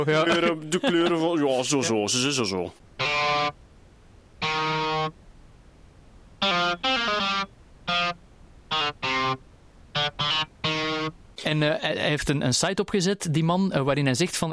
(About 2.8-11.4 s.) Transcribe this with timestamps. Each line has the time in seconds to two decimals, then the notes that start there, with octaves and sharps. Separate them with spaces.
3.00 C3
3.05 D3
4.43 D#3
6.42 G3
6.51 F3
6.85 C4
6.96 A#3
7.08 G#3
7.20 G3
7.88 F3
8.72 D#3
8.80 D3
9.03 C3
9.96 D3
10.20 D3
10.30 D#3
10.64 D#3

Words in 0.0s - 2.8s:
Ja. kleuren, de kleuren van... Ja, zo zo, ze zo zo.